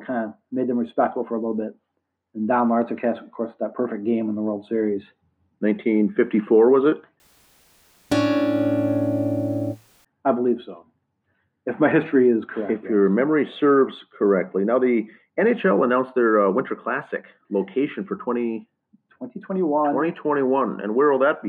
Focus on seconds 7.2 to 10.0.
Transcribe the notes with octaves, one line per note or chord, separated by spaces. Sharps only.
A2 C#4 D4